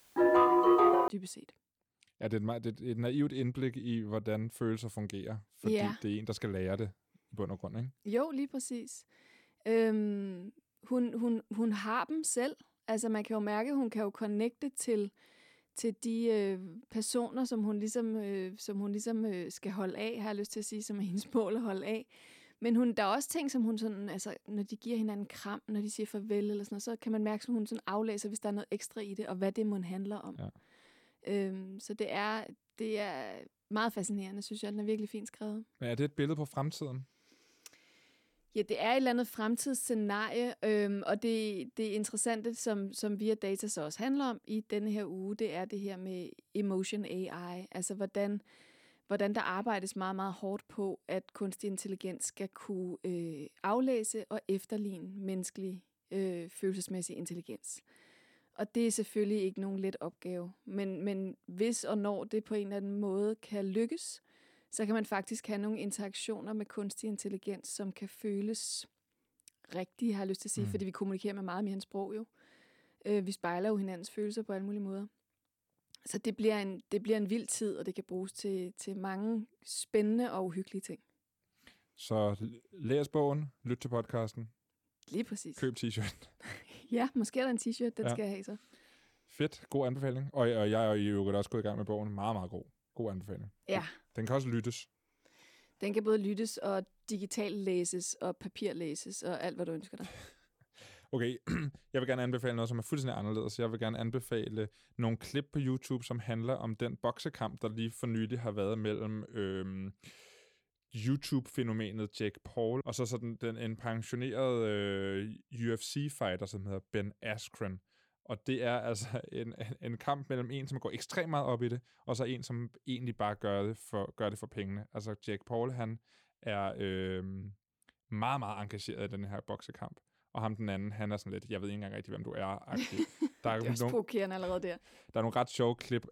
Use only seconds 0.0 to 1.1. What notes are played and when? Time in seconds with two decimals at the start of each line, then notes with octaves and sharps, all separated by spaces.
0.16 D4 F4 B4 D#5
0.34 B4 F#5 B5 C6 D6 D#6
0.50 F4
0.63 F4 A4 A#4 C#6
0.78 G4 G#4 F5 F#5 A5 D#6
0.93 C5 C#5 A5 B5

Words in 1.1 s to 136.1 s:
dybest set. Ja, det er, et, meget- det er et naivt indblik i, hvordan følelser fungerer, fordi Ja. det er en, der skal lære det i bund og grund, ikke? Jo, lige præcis. Øhm, hun, hun, hun har dem selv. Altså man kan jo mærke, hun kan jo connecte til, til de øh, personer, som hun ligesom, øh, som hun ligesom øh, skal holde af, har jeg lyst til at sige, som er hendes mål at holde af. Men hun, der er også ting, som hun sådan, altså, når de giver hinanden kram, når de siger farvel eller sådan noget, så kan man mærke, at hun sådan aflæser, hvis der er noget ekstra i det, og hvad det må handler om. Ja. Øhm, så det er, det er meget fascinerende, synes jeg. Den er virkelig fint skrevet. Men er det et billede på fremtiden? Ja, det er et eller andet fremtidsscenarie, øhm, og det, det interessante, som, som Via Data så også handler om i denne her uge, det er det her med emotion AI, altså hvordan, hvordan der arbejdes meget, meget hårdt på, at kunstig intelligens skal kunne øh, aflæse og efterligne menneskelig øh, følelsesmæssig intelligens. Og det er selvfølgelig ikke nogen let opgave, men, men hvis og når det på en eller anden måde kan lykkes, så kan man faktisk have nogle interaktioner med kunstig intelligens, som kan føles rigtige, har jeg lyst til at sige, Mm. fordi vi kommunikerer med meget mere end sprog jo. Øh, vi spejler jo hinandens følelser på alle mulige måder. Så det bliver en, det bliver en vild tid, og det kan bruges til, til mange spændende og uhyggelige ting. Så læs bogen, lyt til podcasten, Lige præcis. køb t-shirt. Ja, måske er der en t-shirt, den ja. skal jeg have så. Fedt, god anbefaling. Og, og jeg er jo også gået i gang med bogen. Meget, meget god. God anbefaling. Ja, Den kan også lyttes. den kan både lyttes og digitalt læses og papirlæses og alt, hvad du ønsker dig. Okay, jeg vil gerne anbefale noget, som er fuldstændig anderledes. Jeg vil gerne anbefale nogle klip på YouTube, som handler om den boksekamp, der lige for nylig har været mellem øhm, YouTube-fænomenet Jake Paul, og så sådan den, en pensioneret øh, UFC-fighter, som hedder Ben Askren. Og det er altså en, en kamp mellem en, som går ekstremt meget op i det, og så en, som egentlig bare gør det for, gør det for pengene. Altså Jake Paul, han er øh, meget, meget engageret i den her boksekamp. Og ham den anden, han er sådan lidt, jeg ved ikke engang rigtig, hvem du er. -agtig. Der er, Det er også nogle, provokerende allerede der. der er nogle ret sjove klip